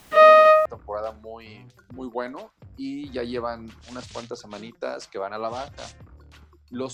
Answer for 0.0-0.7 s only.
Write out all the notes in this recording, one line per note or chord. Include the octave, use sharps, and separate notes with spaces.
D#5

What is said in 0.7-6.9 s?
de temporada muy, muy bueno y ya llevan unas cuantas semanitas que van a la baja. Los